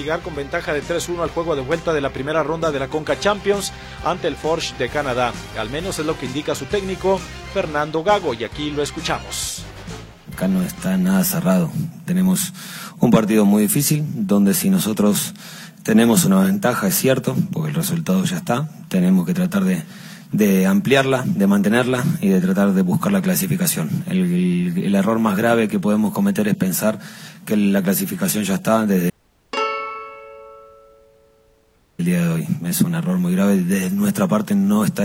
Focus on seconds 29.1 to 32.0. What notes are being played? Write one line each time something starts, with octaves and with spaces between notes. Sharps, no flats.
A4 C#5